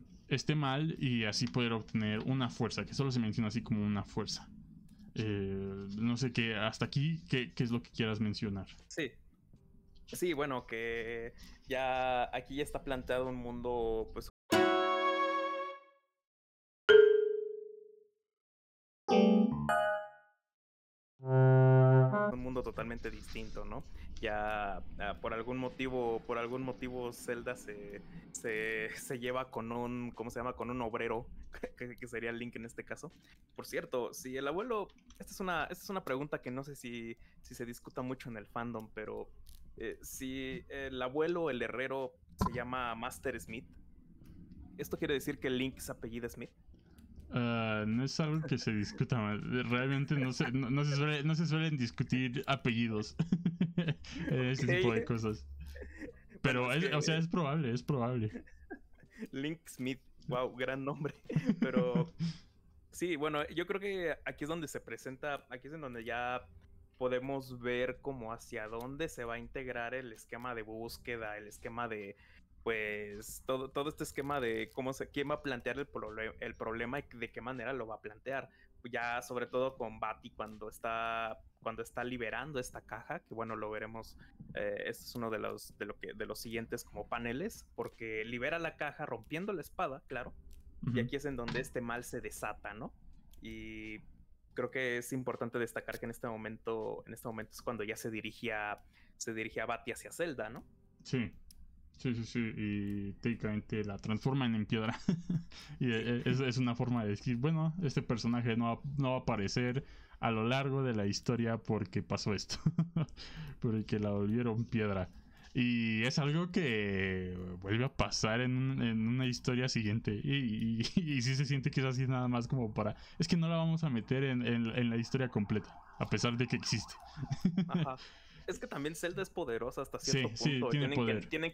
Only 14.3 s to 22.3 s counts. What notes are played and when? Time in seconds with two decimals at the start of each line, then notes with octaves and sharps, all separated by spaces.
14.52 E4 F#4 C#5
16.89 G#4 A4
19.08 G3 A3 B3 G4 G#4
19.52 D2
19.69 D#5 F5 G#5 F#6
21.22 C3
22.11 G#3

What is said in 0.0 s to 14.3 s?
este mal y así poder obtener una fuerza, que solo se menciona así como una fuerza. Eh, no sé qué, hasta aquí, ¿qué, es lo que quieras mencionar? Sí. Sí, bueno, que ya aquí ya está planteado un mundo, pues